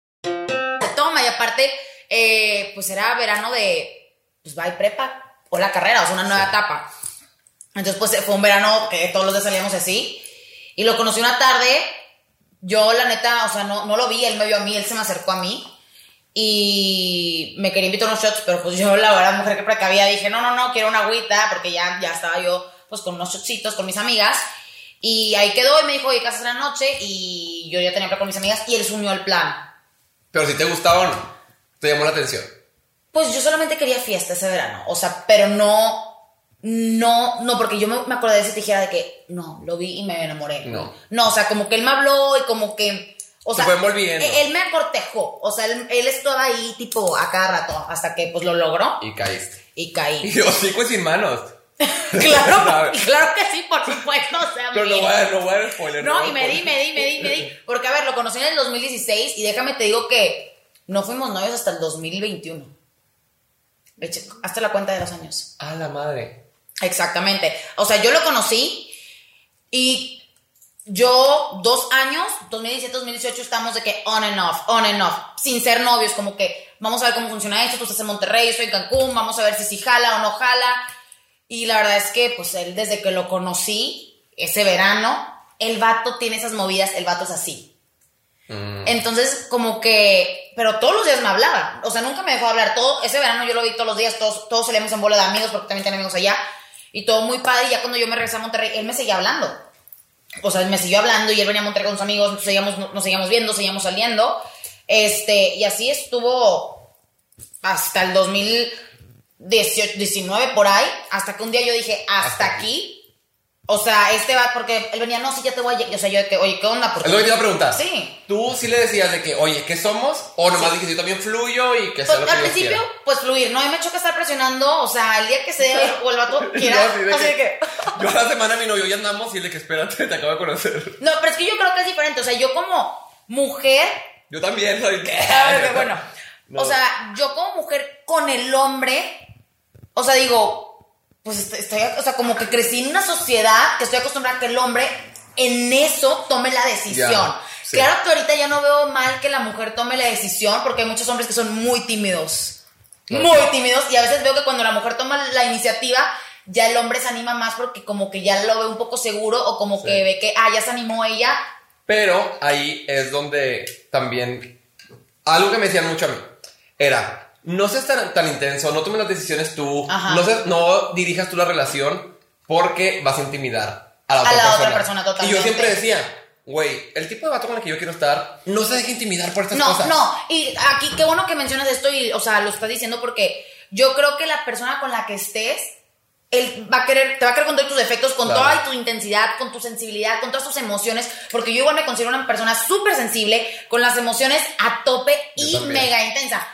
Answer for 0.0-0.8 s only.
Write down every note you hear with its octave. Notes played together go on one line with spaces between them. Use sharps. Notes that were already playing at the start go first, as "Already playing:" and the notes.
F3
C4